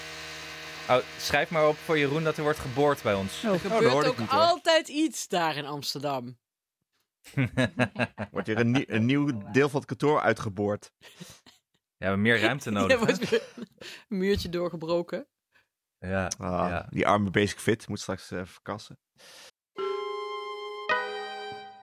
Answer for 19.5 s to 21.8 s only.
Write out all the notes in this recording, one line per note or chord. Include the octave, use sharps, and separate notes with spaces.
G4 G#4 C6
G#3 B4 D#5 G5